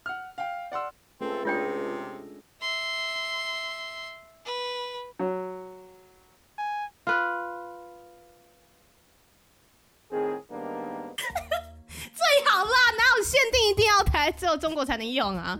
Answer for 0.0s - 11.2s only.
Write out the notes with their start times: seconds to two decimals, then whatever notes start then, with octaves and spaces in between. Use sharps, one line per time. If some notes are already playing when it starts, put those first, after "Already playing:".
0.06 F#5 F6
0.38 F5 G5
0.72 D5 F#5 C6 E6
1.21 C#2 A3 C4 C#4 A4
1.45 C3 G#3 D4 F4 C#5 D#5 G5
2.61 E5 C6
4.46 B4
5.19 F#3
6.58 G#5
7.07 F4 B4
10.12 A2 D#3 C4 G#4
10.50 G#2 D#3 G3 A#3 B3 D4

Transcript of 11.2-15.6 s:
最好啦，哪有限定一定要台，只有中国才能用啊？